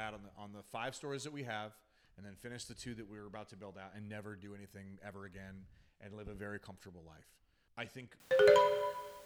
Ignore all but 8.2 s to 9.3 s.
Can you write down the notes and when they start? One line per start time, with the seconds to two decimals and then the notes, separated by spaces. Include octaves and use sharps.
8.31 C5
8.39 G#4
8.48 D5
8.56 B5